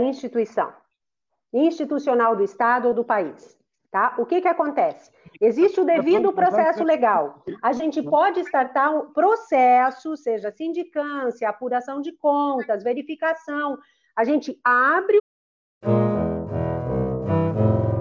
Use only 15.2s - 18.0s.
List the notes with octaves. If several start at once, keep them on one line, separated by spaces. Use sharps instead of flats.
A#2 G#3
E2
E2 B2
C2
G2 E3
F1 A2